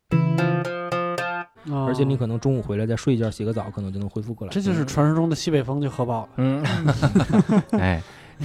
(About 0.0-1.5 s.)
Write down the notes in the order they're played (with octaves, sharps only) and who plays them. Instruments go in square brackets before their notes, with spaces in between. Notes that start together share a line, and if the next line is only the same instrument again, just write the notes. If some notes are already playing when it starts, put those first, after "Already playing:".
[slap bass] C#3 E3 [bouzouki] E4
[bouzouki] F3
F3
F3
F3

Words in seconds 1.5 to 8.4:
哦，而且你可能中午回来再睡一觉洗个澡，可能就能恢复过来。这就是传说中的西北风就喝饱了，嗯，哎，